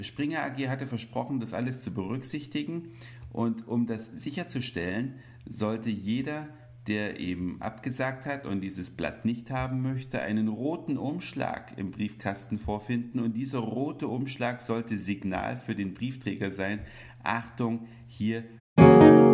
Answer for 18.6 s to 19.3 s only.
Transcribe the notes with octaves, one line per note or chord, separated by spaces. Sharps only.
C#3 F#3 A#3 C#4
D#4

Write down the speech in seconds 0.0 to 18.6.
Springer AG hatte versprochen, das alles zu berücksichtigen. Und um das sicherzustellen, sollte jeder, der eben abgesagt hat und dieses Blatt nicht haben möchte, einen roten Umschlag im Briefkasten vorfinden. Und dieser rote Umschlag sollte Signal für den Briefträger sein. Achtung, hier